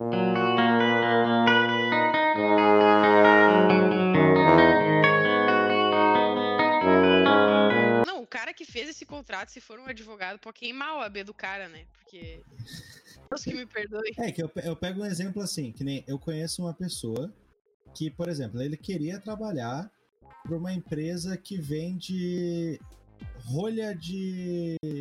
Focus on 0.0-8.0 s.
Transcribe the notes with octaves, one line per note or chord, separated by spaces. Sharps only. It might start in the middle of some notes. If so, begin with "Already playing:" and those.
Already playing: A#2
F#3
F#4
A#3
B4
A#3
A#3
B4
B4
D#4
D#4
G#2 D#4
G#4
G#4
D#4
A#4
F#3
F#3
F#3
F#2 D#3
D#4
E2
D#4
G#2
D#3
C#5
B3
F#4
F#4
D#4
B3
B3
D#4
F#2 E4
B4
G#2 C#4
G#3
A#2 B4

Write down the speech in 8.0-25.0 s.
Não, o cara que fez esse contrato, se for um advogado, pode queimar o AB do cara, né? Porque. Deus que me perdoe. É que eu, eu pego um exemplo assim, que nem eu conheço uma pessoa que, por exemplo, ele queria trabalhar para uma empresa que vende rolha de.